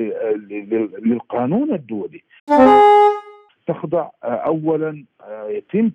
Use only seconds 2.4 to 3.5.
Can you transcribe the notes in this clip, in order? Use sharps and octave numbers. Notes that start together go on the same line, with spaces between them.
D4
C4
G#4